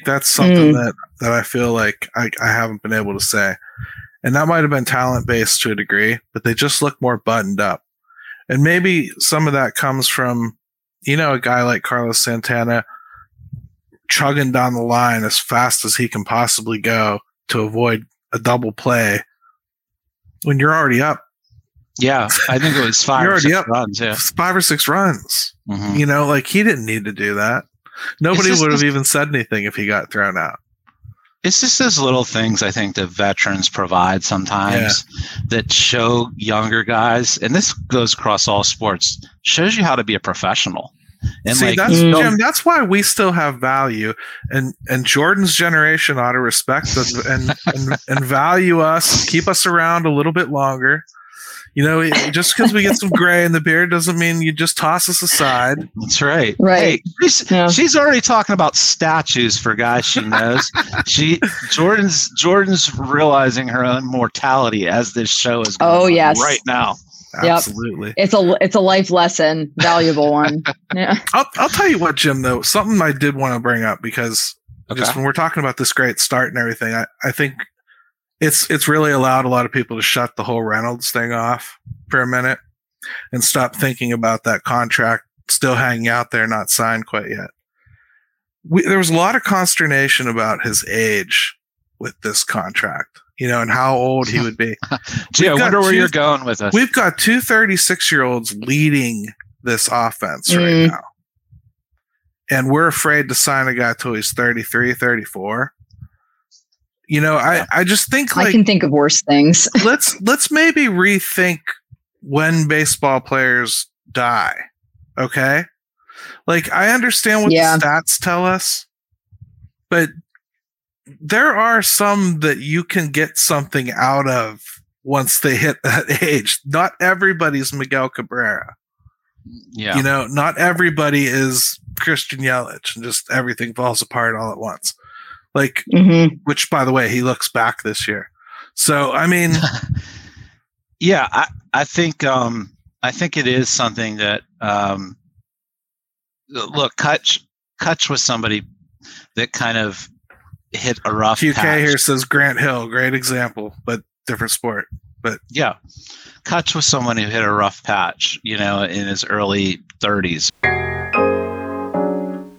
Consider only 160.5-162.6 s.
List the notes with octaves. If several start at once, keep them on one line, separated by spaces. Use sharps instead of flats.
F1 F#4 G#6 A#6 C7 D7
F#2 A#3 G#4 C5 D#6 D#7
F#3 C#4 D4 G#4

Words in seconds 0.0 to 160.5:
that's something Mm. that that I feel like I, I haven't been able to say, and that might have been talent based to a degree, but they just look more buttoned up, and maybe some of that comes from you know a guy like Carlos Santana chugging down the line as fast as he can possibly go to avoid a double play when you're already up yeah i think it was 5 You're or six up. runs yeah five or six runs. Mhm. You know, like he didn't need to do that. Nobody would have even said anything if he got thrown out. it's just those little things I think that veterans provide sometimes that show younger guys, and this goes across all sports, shows you how to be a professional. And See, like, that's don't- Jim. That's why we still have value, and and Jordan's generation ought to respect us and and, and value us, keep us around a little bit longer. You know, it- just because we get some gray in the beard doesn't mean you just toss us aside. That's right. Right. Hey, she's, Yeah. she's already talking about statues for guys she knows. she Jordan's Jordan's realizing her own mortality as this show is going Oh, on yes. right now. Yep. Absolutely. It's a it's a life lesson, valuable one. Yeah. I'll I'll tell you what, Jim. Though something I did want to bring up because just when we're talking about this great start and everything, I, I think it's it's really allowed a lot of people to shut the whole Reynolds thing off for a minute and stop thinking about that contract still hanging out there, not signed quite yet. We, there was a lot of consternation about his age with this contract, you know, and how old he would be. Gee, I wonder where two- you're going with us. We've got two 36 year olds leading this offense right Mm. now. And we're afraid to sign a guy till he's 33, 34. You know, I, I just think I can think of worse things. let's let's maybe rethink when baseball players die. Okay? Like I understand what Yeah. the stats tell us, but there are some that you can get something out of once they hit that age. Not everybody's Miguel Cabrera. yeah. You know, not everybody is Christian Yelich and just everything falls apart all at once. Like hmm which by the way, he looks back this year. So I mean yeah, I, I think um I think it is something that um, look, Cutch Cutch was somebody that kind of hit a rough. QK patch. here says Grant Hill, great example, but different sport. But yeah, Cutch was someone who hit a rough patch, you know, in his early 30s